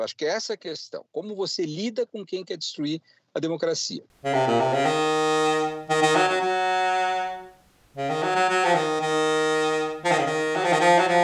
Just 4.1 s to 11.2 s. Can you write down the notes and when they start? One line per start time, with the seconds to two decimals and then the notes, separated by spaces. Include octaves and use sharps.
4.25 C#3
4.34 C3
4.47 A#2
4.60 C3
4.73 C#3
4.85 D#3
5.90 D#3
6.02 D#3
6.15 F#3
6.28 F#3
6.41 F#3
7.97 C#3
8.10 D#3
8.23 F#3
8.36 F#3
8.49 F#3
8.65 F3
8.75 D#3
9.01 D#3
10.05 F3
10.11 D#3
10.19 C#3
10.26 D#3
10.56 F#3
10.64 F3
10.73 D#3
10.81 F3
10.98 F#3
11.08 F3